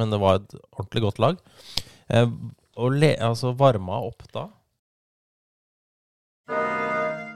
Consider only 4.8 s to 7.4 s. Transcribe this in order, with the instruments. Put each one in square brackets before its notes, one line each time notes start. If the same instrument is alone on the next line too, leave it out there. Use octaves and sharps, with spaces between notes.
[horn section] F#2 C3 D#5 [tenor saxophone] D#3 [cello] A3 F5 [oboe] B3